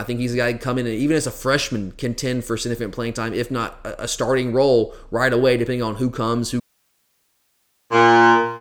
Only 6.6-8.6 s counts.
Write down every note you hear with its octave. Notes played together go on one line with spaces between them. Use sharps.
A#2